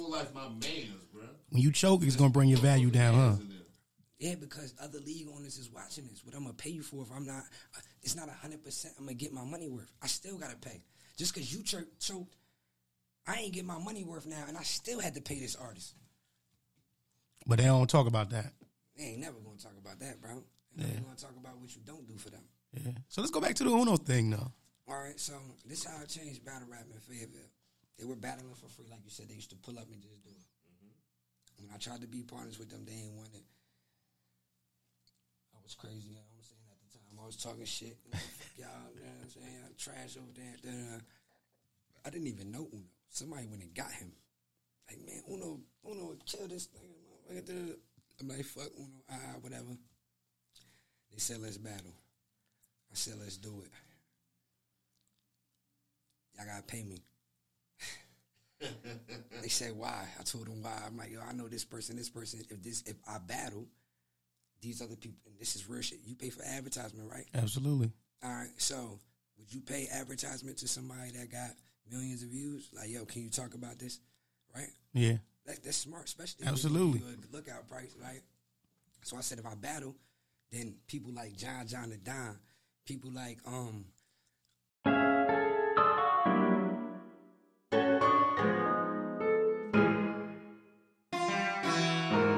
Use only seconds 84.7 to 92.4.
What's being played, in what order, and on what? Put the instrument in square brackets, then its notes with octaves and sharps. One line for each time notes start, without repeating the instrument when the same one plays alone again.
[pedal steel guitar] C#4 G#4 E5 F5
G#4 A4
A4 D5 C6 D#6 E6
F#4 F5 C#6
F#3 G3 A#3 D4 E4
[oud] C#4 F#4 A4
[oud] D4 D5 D#5 [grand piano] C#6
[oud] F3 G#3 B3 [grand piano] A#6
[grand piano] D#4
A4
[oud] E3 F3 G#4 [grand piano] G#3 F6 D#7
[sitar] F4
G3
E3 E4 F#4
[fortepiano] G#2 A#4